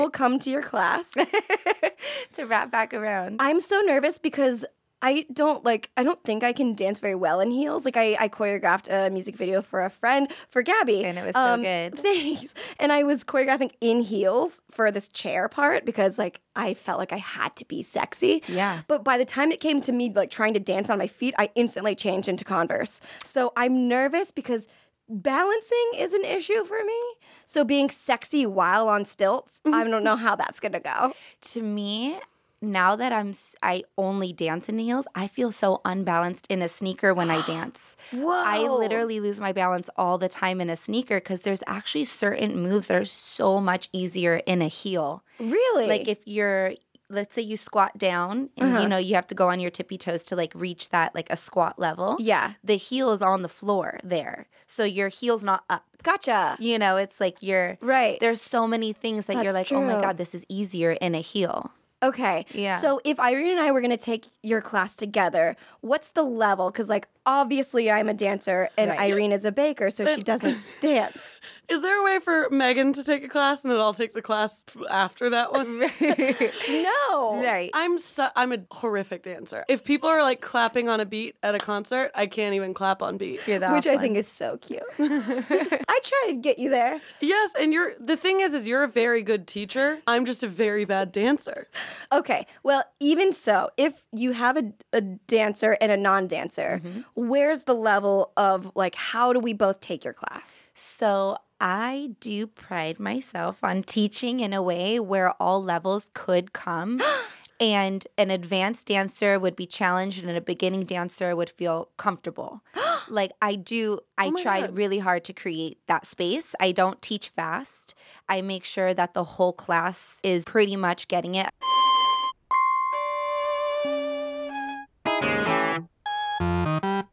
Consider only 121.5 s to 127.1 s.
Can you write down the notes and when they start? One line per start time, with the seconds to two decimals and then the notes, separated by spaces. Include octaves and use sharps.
121.64 C6
122.51 C6 C#6 C7
122.92 D5
123.85 C#4
124.52 G#5
125.07 D#4 E4 G#4
125.22 D#2 G#2 C#3 G#3
125.46 E3 A3 C#4 G4
126.06 G#5
126.40 F2
126.66 D#3
126.83 G3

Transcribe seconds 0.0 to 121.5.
will come to your class. to wrap back around. I'm so nervous because I don't like I don't think I can dance very well in heels. Like I, I choreographed a music video for a friend for Gabby. And it was so um, good. Thanks. And I was choreographing in heels for this chair part because like I felt like I had to be sexy. Yeah. But by the time it came to me like trying to dance on my feet, I instantly changed into Converse. So I'm nervous because balancing is an issue for me. So being sexy while on stilts, I don't know mm-hmm. how that's gonna go. to me now that i'm I only dance in heels i feel so unbalanced in a sneaker when i dance Whoa. i literally lose my balance all the time in a sneaker because there's actually certain moves that are so much easier in a heel Really? like if you're let's say you squat down and Uh-huh. you know you have to go on your tippy toes to like reach that like a squat level Yeah. the heel is on the floor there so your heel's not up Gotcha. you know it's like you're Right. there's so many things that you're That's like oh my god this is easier in a heel Okay. Yeah. So if Irene and I were going to take your class together, what's the level? Because, like, obviously I'm a dancer and Right. Irene is a baker, so she doesn't dance. Is there a way for Megan to take a class and then I'll take the class after that one? No. right I'm so, I'm a horrific dancer. If people are like clapping on a beat at a concert, I can't even clap on beat. You're the Which off I one. think is so cute. I try to get you there. Yes, and you're the thing is is you're a very good teacher. I'm just a very bad dancer. Okay. Well, even so, if you have a, a dancer and a non dancer, mm-hmm. Where's the level of like, how do we both take your class? So I do pride myself on teaching in a way where all levels could come. And an advanced dancer would be challenged, and a beginning dancer would feel comfortable. like I do, I oh my tried God. really hard to create that space. I don't teach fast. I make sure that the whole class is pretty much getting it.